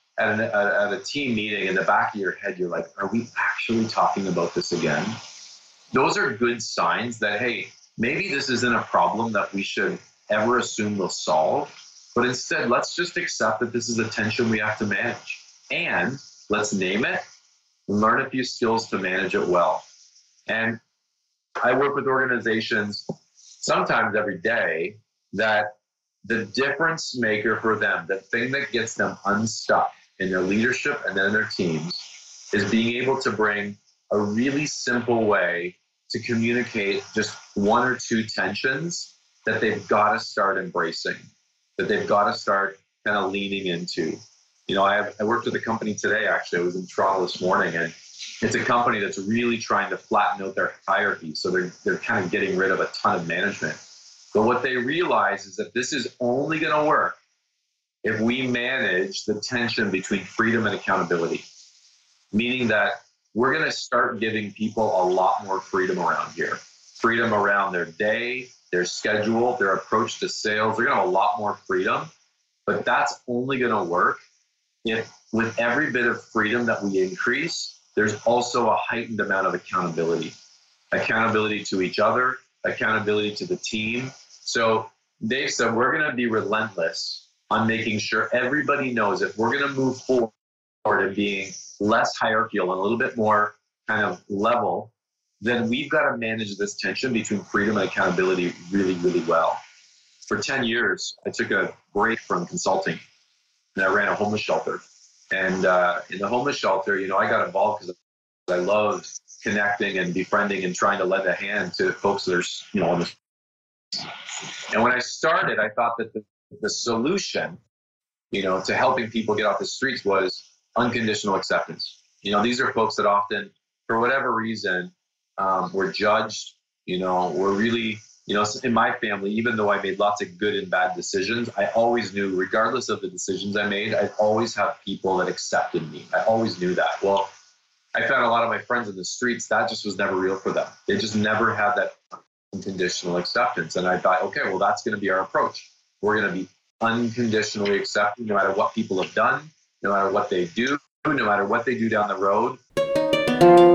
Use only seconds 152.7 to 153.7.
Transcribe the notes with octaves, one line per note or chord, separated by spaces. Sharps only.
C#5
D#4
D5
B3
F3
F5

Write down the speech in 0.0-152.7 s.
at, an, at a team meeting in the back of your head, you're like, are we actually talking about this again? Those are good signs that, hey, maybe this isn't a problem that we should ever assume we'll solve, but instead, let's just accept that this is a tension we have to manage. And let's name it and learn a few skills to manage it well. And I work with organizations sometimes every day that the difference maker for them, the thing that gets them unstuck in their leadership and then their teams, is being able to bring a really simple way to communicate just one or two tensions that they've got to start embracing, that they've got to start kind of leaning into. You know, I, have, I worked with a company today, actually. I was in Toronto this morning, and it's a company that's really trying to flatten out their hierarchy. So they're, they're kind of getting rid of a ton of management. But what they realize is that this is only going to work if we manage the tension between freedom and accountability, meaning that we're going to start giving people a lot more freedom around here freedom around their day, their schedule, their approach to sales. They're going to have a lot more freedom. But that's only going to work if, with every bit of freedom that we increase, there's also a heightened amount of accountability accountability to each other, accountability to the team. So Dave said, we're going to be relentless on making sure everybody knows if we're going to move forward and being less hierarchical and a little bit more kind of level, then we've got to manage this tension between freedom and accountability really, really well. For 10 years, I took a break from consulting and I ran a homeless shelter. And uh, in the homeless shelter, you know, I got involved because I loved connecting and befriending and trying to lend a hand to folks that are, you know, on the. And when I started, I thought that the, the solution, you know, to helping people get off the streets was unconditional acceptance. You know, these are folks that often, for whatever reason, um, were judged. You know, were really, you know, in my family, even though I made lots of good and bad decisions, I always knew, regardless of the decisions I made, I'd always have people that accepted me. I always knew that. Well, I found a lot of my friends in the streets, that just was never real for them. They just never had that unconditional acceptance. And I thought, okay, well, that's going to be our approach. We're going to be unconditionally accepting no matter what people have done, no matter what they do, no matter what they do down the road.